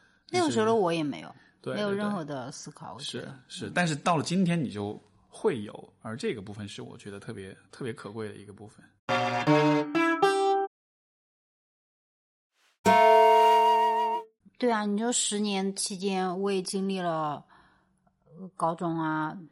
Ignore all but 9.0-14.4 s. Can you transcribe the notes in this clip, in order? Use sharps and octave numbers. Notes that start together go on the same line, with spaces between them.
A#2
D3
E4
G4
A3 F4 A#5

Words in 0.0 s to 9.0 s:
那个时候的我也没有，对对对没有任何的思考。是是，但是到了今天你就会有，而这个部分是我觉得特别特别可贵的一个部分。